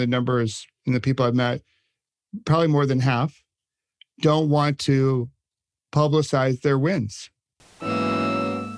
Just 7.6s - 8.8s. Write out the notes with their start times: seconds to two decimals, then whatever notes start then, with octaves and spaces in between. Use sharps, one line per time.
7.82 G#2 E3 F#3 A#3 B3 C#4 E6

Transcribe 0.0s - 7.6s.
the numbers and the people I've met, probably more than half don't want to publicize their wins.